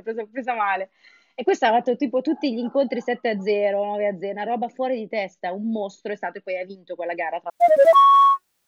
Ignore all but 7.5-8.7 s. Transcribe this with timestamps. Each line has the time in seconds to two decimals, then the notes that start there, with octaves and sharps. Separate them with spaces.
7.61 F5
7.69 D#5
7.78 C#5
7.86 E5
7.94 C#6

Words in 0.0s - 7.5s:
Presa, presa male. E questo ha fatto tipo tutti gli incontri 7 a 0, 9 a 0, una roba fuori di testa, un mostro è stato e poi ha vinto quella gara, tra